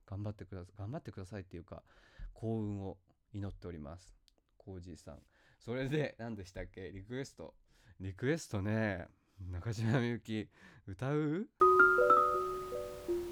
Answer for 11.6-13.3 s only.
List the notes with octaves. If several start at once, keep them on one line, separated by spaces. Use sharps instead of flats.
F#4 D#6
F6
B4 D5
E6
D#6
F#4
B4 D5
F4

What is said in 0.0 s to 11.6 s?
頑張ってください。頑張ってくださいっていうか、幸運を祈っております。コージーさん。それで、何でしたっけ？リクエスト。リクエストね、中島みゆき、歌う？